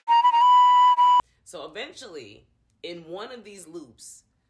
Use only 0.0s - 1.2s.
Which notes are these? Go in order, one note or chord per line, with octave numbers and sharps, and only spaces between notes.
A#5
B5
A#5
B5
B5